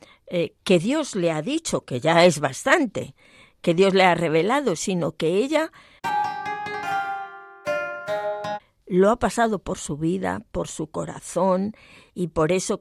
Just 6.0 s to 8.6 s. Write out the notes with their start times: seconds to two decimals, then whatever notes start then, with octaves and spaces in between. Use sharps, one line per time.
6.04 G4 A#5
6.09 G#5
6.24 G4
6.46 G#4
6.66 G#4
6.74 G4
6.83 F4 G5
6.91 G4
7.66 F4 D5
8.07 G#3 D#5
8.44 G#3